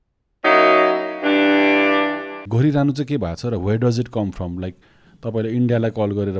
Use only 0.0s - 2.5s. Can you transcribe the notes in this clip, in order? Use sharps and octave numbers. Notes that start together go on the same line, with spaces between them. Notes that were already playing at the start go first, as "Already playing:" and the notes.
F#3 A#3 C#4 D#4 E4
G2 E3 D4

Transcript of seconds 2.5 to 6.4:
गरिरहनु चाहिँ के भएको छ र where does it come from like तपाईँले इन्डियालाई कल गरेर